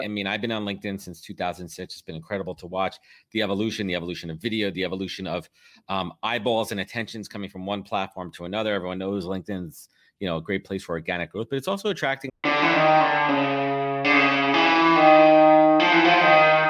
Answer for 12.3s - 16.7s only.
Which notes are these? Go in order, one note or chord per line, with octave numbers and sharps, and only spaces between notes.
D3
E3
D#3
D3
C#3
D3
C#3
E3
D#3
F3
E3
F3
D#3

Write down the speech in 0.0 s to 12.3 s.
I mean, I've been on LinkedIn since 2006. It's been incredible to watch the evolution, the evolution of video, the evolution of um, eyeballs and attentions coming from one platform to another. Everyone knows LinkedIn's you know a great place for organic growth, but it's also attracting,